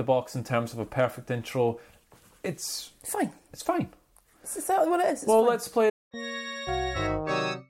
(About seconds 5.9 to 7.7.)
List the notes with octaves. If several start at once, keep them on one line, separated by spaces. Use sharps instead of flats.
A#3 C#5 A#6
C2 F#4 F5
G1 D#3 D#4 F#4 C5 E5
C3 F#3 G4 C#5 D5 D#6 E6 C#7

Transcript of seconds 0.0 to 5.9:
box in terms of a perfect intro. It's Fine. it's fine. That's exactly what it is. It's Well, fine. let's play